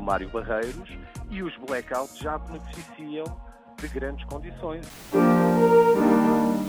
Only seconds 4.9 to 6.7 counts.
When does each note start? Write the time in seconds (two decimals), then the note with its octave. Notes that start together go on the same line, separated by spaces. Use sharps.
5.13 F3 A#3 D4 G4
5.55 A#4
5.97 D#3 G3 A#3 D4